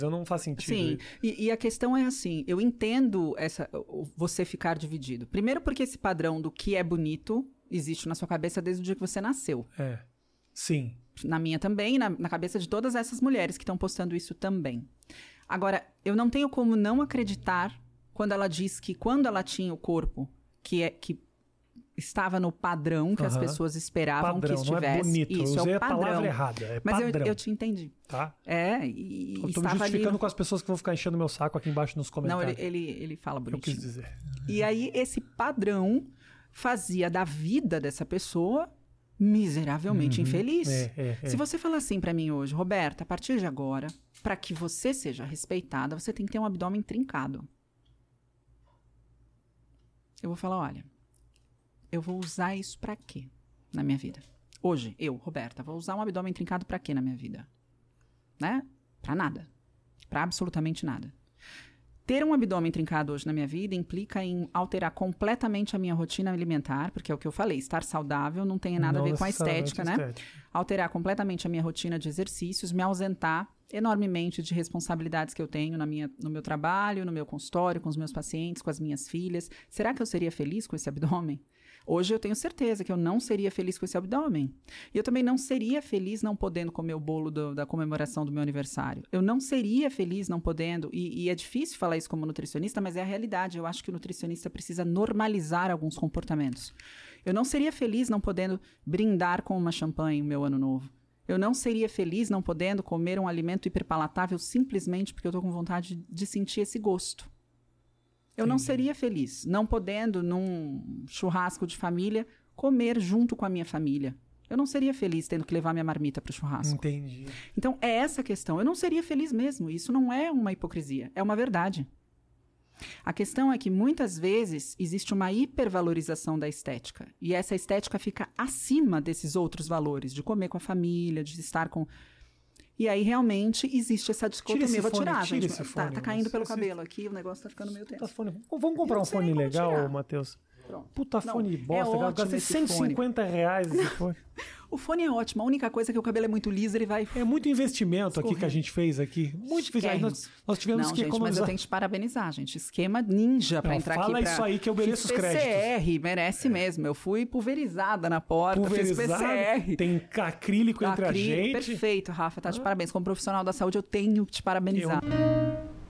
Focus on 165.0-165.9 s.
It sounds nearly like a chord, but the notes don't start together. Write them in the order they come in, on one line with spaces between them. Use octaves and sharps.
D4 B2 D#4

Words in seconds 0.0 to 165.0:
Eu não faz sentido. Sim, e, e a questão é assim, eu entendo essa, você ficar dividido. Primeiro porque esse padrão do que é bonito existe na sua cabeça desde o dia que você nasceu. É. Sim. Na minha também, na, na cabeça de todas essas mulheres que estão postando isso também. Agora, eu não tenho como não acreditar quando ela diz que quando ela tinha o corpo que é que estava no padrão que as Aham. pessoas esperavam Padrão, que não estivesse. é bonito. Isso, eu usei é o a palavra errada. É Mas eu, eu te entendi. Tá? É, e, Eu tô me estava ali. justificando com as pessoas que vão ficar enchendo meu saco aqui embaixo nos Não, comentários. ele, ele, ele fala Eu bonitinho. quis dizer. E aí, esse padrão fazia da vida dessa pessoa miseravelmente infeliz. É, é, é. Se você falar assim pra mim hoje, Roberta, a partir de agora, pra que você seja respeitada, você tem que ter um abdômen trincado. Eu vou falar, olha, eu vou usar isso pra quê na minha vida? Hoje, eu, Roberta, vou usar um abdômen trincado pra quê na minha vida? Né? Pra nada. Pra absolutamente nada. Ter um abdômen trincado hoje na minha vida implica em alterar completamente a minha rotina alimentar, porque é o que eu falei, estar saudável não tem nada Não a ver com a estética, né? estética. Alterar completamente a minha rotina de exercícios, me ausentar enormemente de responsabilidades que eu tenho na minha, no meu trabalho, no meu consultório, com os meus pacientes, com as minhas filhas. Será que eu seria feliz com esse abdômen? Hoje eu tenho certeza que eu não seria feliz com esse abdômen. E eu também não seria feliz não podendo comer o bolo do- da comemoração do meu aniversário. Eu não seria feliz não podendo, e, e é difícil falar isso como nutricionista, mas é a realidade. Eu acho que o nutricionista precisa normalizar alguns comportamentos. Eu não seria feliz não podendo brindar com uma champanhe o meu ano novo. Eu não seria feliz não podendo comer um alimento hiperpalatável simplesmente porque eu estou com vontade de sentir esse gosto. Eu não seria feliz não podendo, num churrasco de família, comer junto com a minha família. Eu não seria feliz tendo que levar minha marmita para o churrasco. Entendi. Então, é essa a questão. Eu não seria feliz mesmo. Isso não é uma hipocrisia, é uma verdade. A questão é que muitas vezes existe uma hipervalorização da estética. E essa estética fica acima desses outros valores, de comer com a família, de estar com. E aí realmente existe essa dicotomia. esse Eu Vou fone, tirar, tira gente. esse tá, fone, tá caindo pelo cabelo aqui, o negócio tá ficando meio Puta tenso. fone. Vamos comprar um fone legal. Matheus? Pronto. Puta Não, fone é bosta, cara. ótimo Gastei esse fone. 150 reais esse fone. O fone é ótimo, a única coisa é que o cabelo é muito liso, ele vai. É muito investimento aqui que a gente fez aqui. Muito investimento. Nós, nós tivemos não, que gente, mas eu economizar. tenho que te parabenizar, gente. Esquema ninja pra Não, entrar fala aqui. pra- isso aí que eu mereço Fiz os créditos. PCR, merece mesmo. Eu fui pulverizada na porta, fiz Pulverizado, PCR. Tem acrílico entre a Acrílico, gente. Perfeito, Rafa, tá de parabéns. Como profissional da saúde, eu tenho que te parabenizar.